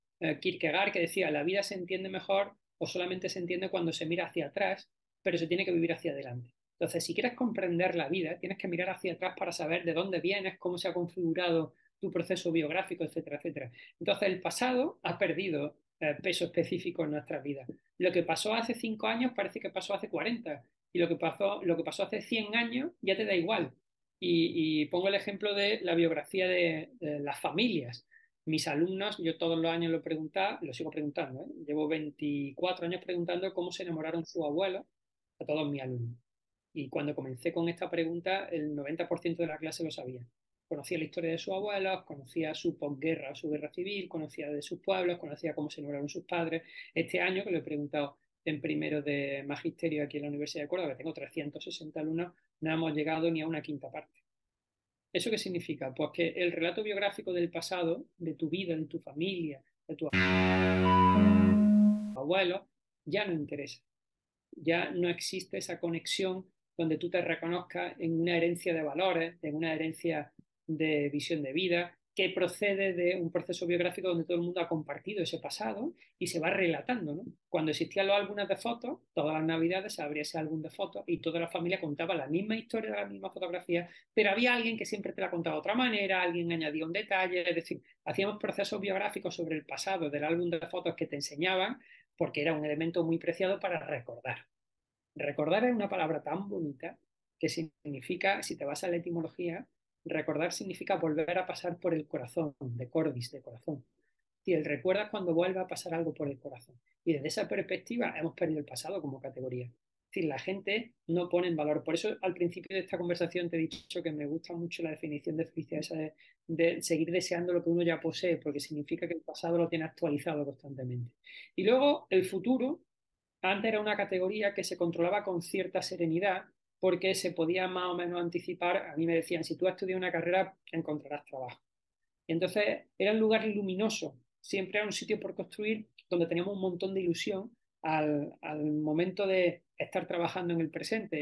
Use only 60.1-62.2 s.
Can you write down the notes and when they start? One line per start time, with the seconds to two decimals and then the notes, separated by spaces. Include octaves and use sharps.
60.13 F#2
60.85 B5
61.15 G#3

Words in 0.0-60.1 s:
eh, Kierkegaard que decía, la vida se entiende mejor o solamente se entiende cuando se mira hacia atrás, pero se tiene que vivir hacia adelante. Entonces, si quieres comprender la vida, tienes que mirar hacia atrás para saber de dónde vienes, cómo se ha configurado tu proceso biográfico, etcétera, etcétera. Entonces, el pasado ha perdido eh, peso específico en nuestras vidas. Lo que pasó hace cinco años parece que pasó hace 40 y lo que pasó, lo que pasó hace 100 años ya te da igual. Y, pongo el ejemplo de la biografía de, las familias. Mis alumnos, yo todos los años lo preguntaba, lo sigo preguntando, ¿eh? llevo 24 años preguntando cómo se enamoraron sus abuelos a todos mis alumnos. Y cuando comencé con esta pregunta, el 90% de la clase lo sabía conocía la historia de sus abuelos, conocía su posguerra, su guerra civil, conocía de sus pueblos, conocía cómo se enamoraron sus padres. Este año, que lo he preguntado en primero de magisterio aquí en la Universidad de Córdoba, que tengo 360 alumnos, no hemos llegado ni a una quinta parte. ¿Eso qué significa? Pues que el relato biográfico del pasado, de tu vida, de tu familia, de tus